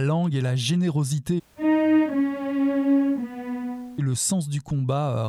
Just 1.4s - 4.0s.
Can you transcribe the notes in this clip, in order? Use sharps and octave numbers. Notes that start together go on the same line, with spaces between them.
D#4
C#4
B3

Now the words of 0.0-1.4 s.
langue et la générosité